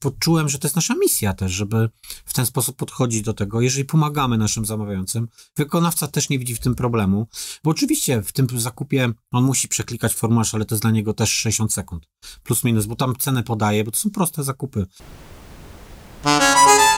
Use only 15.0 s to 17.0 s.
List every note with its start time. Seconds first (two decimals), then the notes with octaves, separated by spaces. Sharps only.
16.26 D3
16.40 C#4
16.55 B5
16.66 G#4
16.78 A5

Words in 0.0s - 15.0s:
poczułem, że to jest nasza misja też, żeby w ten sposób podchodzić do tego. Jeżeli pomagamy naszym zamawiającym, wykonawca też nie widzi w tym problemu, bo oczywiście w tym zakupie on musi przeklikać formularz, ale to jest dla niego też 60 sekund. Plus minus, bo tam cenę podaje, bo to są proste zakupy